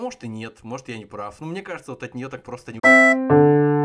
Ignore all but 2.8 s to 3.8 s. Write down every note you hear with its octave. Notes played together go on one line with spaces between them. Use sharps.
C4 E5
D3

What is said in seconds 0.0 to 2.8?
может и нет, может я не прав. Но мне кажется, вот от нее так просто не